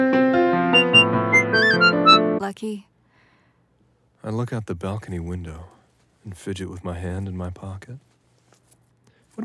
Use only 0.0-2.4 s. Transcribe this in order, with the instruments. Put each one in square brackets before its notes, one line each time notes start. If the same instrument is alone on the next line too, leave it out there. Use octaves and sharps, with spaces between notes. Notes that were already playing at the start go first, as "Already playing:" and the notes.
Already playing: [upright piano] C4 C5
C4
F4
F3
[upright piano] B3 [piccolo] F7
[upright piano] A2 [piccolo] F7
[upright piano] A2
[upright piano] B3 [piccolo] C7
[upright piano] A3 [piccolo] G6
[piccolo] A6
G6
[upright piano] F3
[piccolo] F6
[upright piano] D4
[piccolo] E6
[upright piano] A3